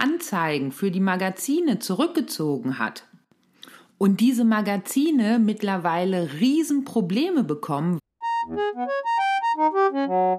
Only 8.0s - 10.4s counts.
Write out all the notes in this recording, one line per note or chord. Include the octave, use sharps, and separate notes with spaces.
A#5
E2
G#4
B3
C#5
A#5
G5
A#5
D#4
G4
C#4
F#3